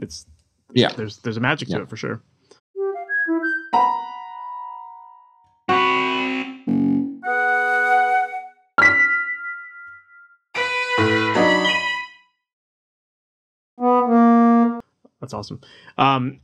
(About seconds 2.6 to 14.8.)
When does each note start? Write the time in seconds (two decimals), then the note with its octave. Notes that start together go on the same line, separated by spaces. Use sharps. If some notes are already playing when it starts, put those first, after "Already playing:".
2.76 G4
2.94 F5
3.09 G#6
3.27 E4
3.43 G6
3.73 F#5 A#5 B5
5.69 C4 F#4 B5
6.67 F#1
7.25 B3 G#4 F#5
8.78 F6 B6
10.55 B4 D7
10.98 A2
11.35 F#3 D4 D#4 B5
11.65 D#7 G7
13.80 B3
14.07 A#3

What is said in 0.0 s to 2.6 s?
It's yeah. There's there's a magic to it for sure.